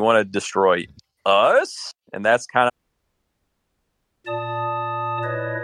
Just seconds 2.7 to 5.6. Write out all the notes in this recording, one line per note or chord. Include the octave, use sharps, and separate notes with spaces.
A#2 D5 A5 D#6
E4 B4 C#5 D#5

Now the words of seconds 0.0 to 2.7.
want to destroy us? And that's kind